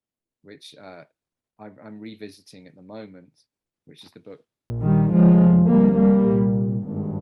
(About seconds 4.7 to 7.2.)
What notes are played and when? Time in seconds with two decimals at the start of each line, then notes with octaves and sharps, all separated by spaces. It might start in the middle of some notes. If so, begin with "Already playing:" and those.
Already playing: A#1 A#2
4.81 D#3 G3
5.10 F1 D#2 F3 G#3
5.68 D2 C3 G3 A#3
5.97 G3 A#3
6.26 C2 A#2
6.83 G#1 G2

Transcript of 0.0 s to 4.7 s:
which uh, I'm, I'm revisiting at the moment, which is the book